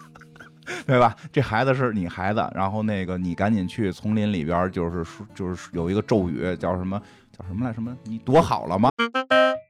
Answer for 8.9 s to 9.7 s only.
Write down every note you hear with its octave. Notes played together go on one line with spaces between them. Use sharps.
A#3
C4
C4 D#5